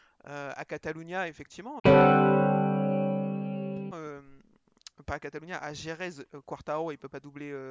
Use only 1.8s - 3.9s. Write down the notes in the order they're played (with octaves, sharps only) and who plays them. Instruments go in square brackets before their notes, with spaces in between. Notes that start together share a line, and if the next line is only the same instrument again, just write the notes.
[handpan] D3 C4 A4 [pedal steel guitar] G3 [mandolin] G4 B4 F#5 [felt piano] C#5